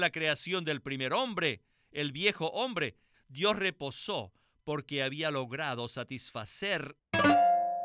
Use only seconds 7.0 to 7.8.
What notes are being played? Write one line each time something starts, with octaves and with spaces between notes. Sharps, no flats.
E4
D5
D4
F5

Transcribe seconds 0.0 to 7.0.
la creación del primer hombre, el viejo hombre, Dios reposó porque había logrado satisfacer